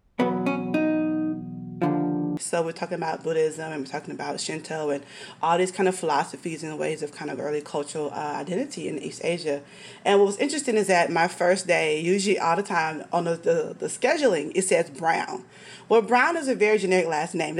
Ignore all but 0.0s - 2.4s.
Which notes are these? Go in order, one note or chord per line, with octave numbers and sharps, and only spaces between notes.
E2 B2 F#3 B3
C#4
D#4
D#2 D3 F3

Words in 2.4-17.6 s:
So we're talking about Buddhism and we're talking about Shinto and all these kind of philosophies and ways of kind of early cultural uh, identity in East Asia. And what was interesting is that my first day, usually all the time on the, the, the scheduling, it says Brown. Well, Brown is a very generic last name.